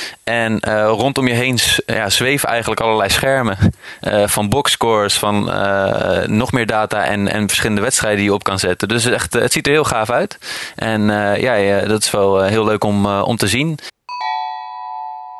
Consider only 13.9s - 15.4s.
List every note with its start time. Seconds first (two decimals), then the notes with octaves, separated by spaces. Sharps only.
14.09 B5
14.21 F#5 A5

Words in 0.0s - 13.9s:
En uh, rondom je heen ja, zweven eigenlijk allerlei schermen. Uh, van boxscores, van nog meer data en, en verschillende wedstrijden die je op kan zetten. Dus echt, het ziet er heel gaaf uit. En ja, ja, dat is wel heel leuk om, om te zien.